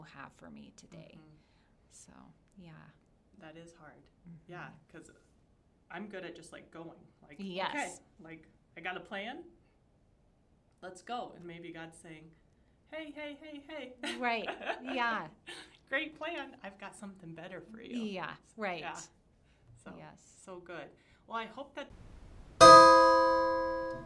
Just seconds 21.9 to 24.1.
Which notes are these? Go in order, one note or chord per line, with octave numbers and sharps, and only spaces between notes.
E4 C5 D#6